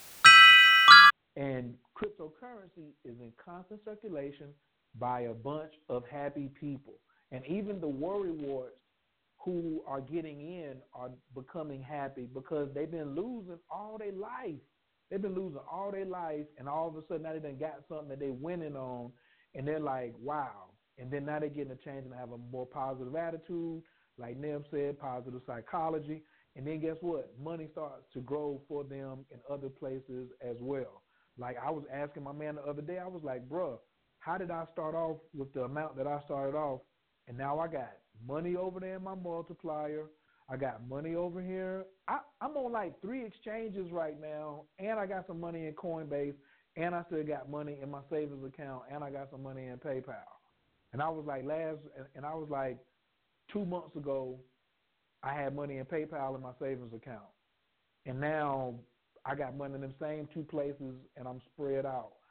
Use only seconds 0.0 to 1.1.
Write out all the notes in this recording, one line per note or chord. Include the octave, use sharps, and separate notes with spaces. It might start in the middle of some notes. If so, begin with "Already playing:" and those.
E6 G6 B6 D#7 F#7
D6 F6 G#6